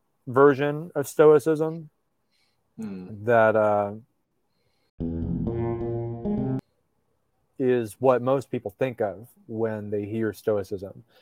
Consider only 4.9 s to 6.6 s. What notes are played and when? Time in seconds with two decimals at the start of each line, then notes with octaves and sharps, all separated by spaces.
5.00 E2
5.22 F1
5.47 A#2
5.81 A#2
6.25 G#3
6.37 C3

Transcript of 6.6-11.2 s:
is what most people think of when they hear Stoicism,